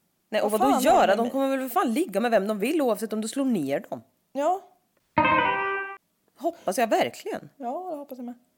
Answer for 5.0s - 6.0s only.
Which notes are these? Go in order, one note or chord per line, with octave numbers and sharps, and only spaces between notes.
D#4
C5
D#4
B4
G4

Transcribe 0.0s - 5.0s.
Nej, och Vad vad fan då är det göra? De kommer väl för fan ligga med vem de vill oavsett om du slår ner dem. Ja,